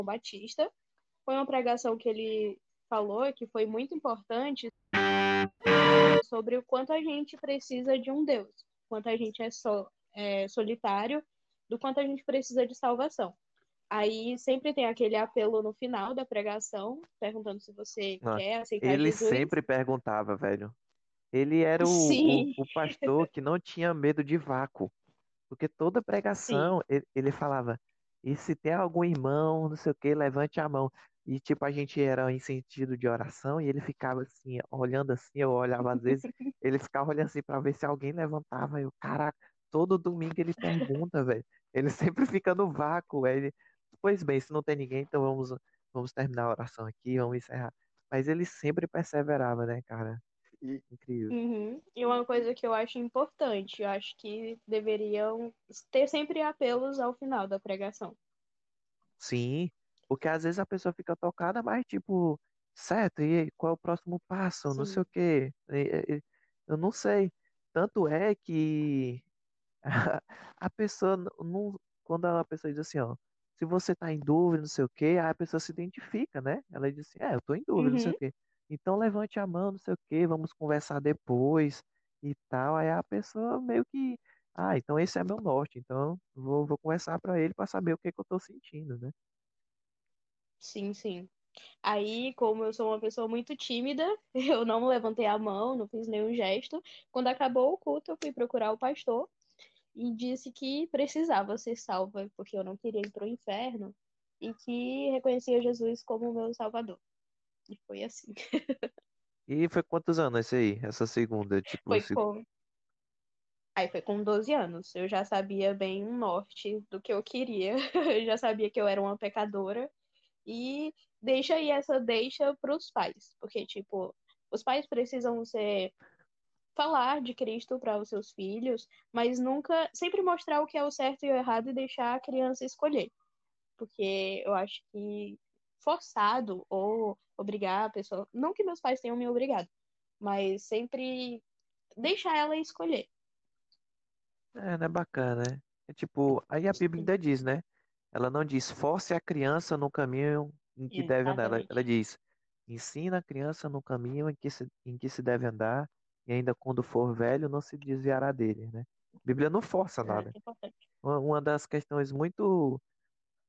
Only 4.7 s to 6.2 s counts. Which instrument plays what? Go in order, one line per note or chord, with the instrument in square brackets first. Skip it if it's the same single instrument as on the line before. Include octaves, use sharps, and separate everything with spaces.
[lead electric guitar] G2 G4
[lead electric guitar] F#2 D3 [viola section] A#4 D5 B5